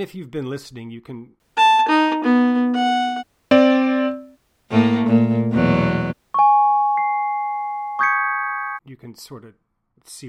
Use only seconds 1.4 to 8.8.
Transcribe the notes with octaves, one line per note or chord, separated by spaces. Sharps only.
A5
D#4
B3
F#5
C4 D5
A2 A3 A#3
A#2
E2 B2 F#3
G#5 C#6
C7
C#6 D#6 G6 G#6 B6 C#7